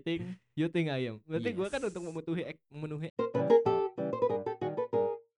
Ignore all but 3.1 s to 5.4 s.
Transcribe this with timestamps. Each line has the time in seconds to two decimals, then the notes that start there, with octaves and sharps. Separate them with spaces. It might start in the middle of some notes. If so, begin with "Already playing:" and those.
3.19 A#4 C5
3.34 C#3 A4 B4
3.37 E3 G3
3.50 G#4 A#4
3.65 F2 G4 A4
3.97 C#3 E3 G3
4.13 C5
4.22 B4
4.29 G2 G#4 A#4
4.46 G4 A4
4.61 D#3 G3 F#4 G#4
4.77 A4 B4
4.93 G2 G#4 A#4